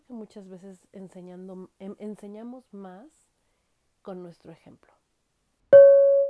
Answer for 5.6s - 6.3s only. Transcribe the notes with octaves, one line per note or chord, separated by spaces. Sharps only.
C#5